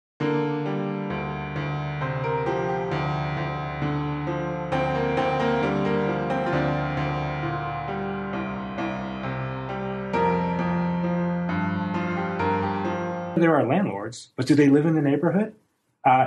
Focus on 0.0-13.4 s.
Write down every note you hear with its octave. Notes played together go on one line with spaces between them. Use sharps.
D3 A#3
G3
D2
D2
C3 C5
A#4
F3 G4
G4
D2
D2
D3
F3
D2 C4
A#3
D2 C4
A#3
D3 G3
A#3
F3
C4
F4
D2 D4
D2
A#2
G3
C2
C2
C3
G3
F2 A#4
F2
F3
G2
F3 F4
G4
G2 A#4
G4
F3